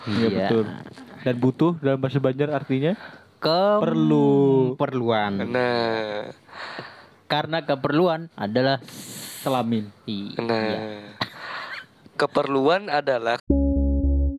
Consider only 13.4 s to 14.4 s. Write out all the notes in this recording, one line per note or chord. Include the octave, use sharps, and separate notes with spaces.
C#2 C#4
C#2
C#2